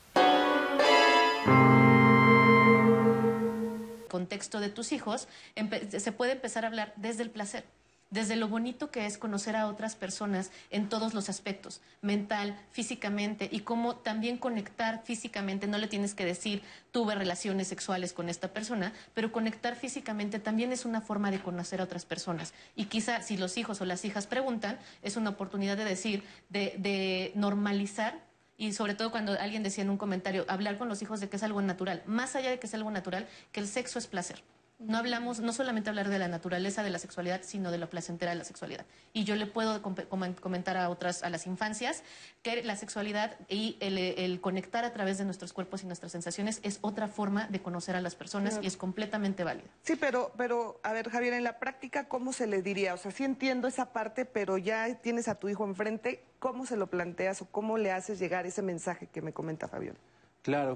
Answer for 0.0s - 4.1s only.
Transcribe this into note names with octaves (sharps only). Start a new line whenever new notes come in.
C#4 D4 F#4 G#4 B4 C5
E4 G#4 A4 C5 D5 F5 B5
G#2 C3 A3 A#4 C6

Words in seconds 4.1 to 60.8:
contexto de tus hijos, se puede empezar a hablar desde el placer desde lo bonito que es conocer a otras personas en todos los aspectos, mental, físicamente, y cómo también conectar físicamente, no le tienes que decir tuve relaciones sexuales con esta persona, pero conectar físicamente también es una forma de conocer a otras personas. Y quizá si los hijos o las hijas preguntan, es una oportunidad de decir, de, de normalizar y sobre todo cuando alguien decía en un comentario, hablar con los hijos de que es algo natural, más allá de que es algo natural, que el sexo es placer. No hablamos, no solamente hablar de la naturaleza de la sexualidad, sino de lo placentera de la sexualidad. Y yo le puedo comentar a otras, a las infancias, que la sexualidad y el, conectar a través de nuestros cuerpos y nuestras sensaciones es otra forma de conocer a las personas y es completamente válida. Sí, pero, pero, a ver, Javier, en la práctica, ¿cómo se le diría? O sea, sí entiendo esa parte, pero ya tienes a tu hijo enfrente, ¿cómo se lo planteas o cómo le haces llegar ese mensaje que me comenta Fabián? Claro,